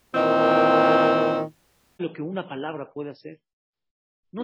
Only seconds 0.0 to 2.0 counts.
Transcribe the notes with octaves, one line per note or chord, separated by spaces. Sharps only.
A#2 D#3 E3 C4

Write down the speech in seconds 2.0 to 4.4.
lo que una palabra puede hacer? No